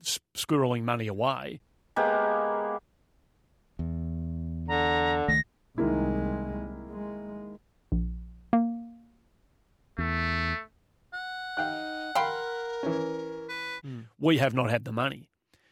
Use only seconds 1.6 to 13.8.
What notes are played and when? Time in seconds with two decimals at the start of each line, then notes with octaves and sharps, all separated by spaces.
1.96 G#3 A#3 B3 G4
3.79 E2
4.68 D3 A#5
5.28 C#2 D#3 A3 A#6
5.78 C2 D#3 G#3 A#3 E4
6.90 G#3
7.92 A#1
8.53 A#3
9.99 E2 A3
11.14 F#5
11.57 D#4 F5 G5 F#6
12.15 A#4 F5 G5 B5 C6
12.83 E3 C#4
13.49 B4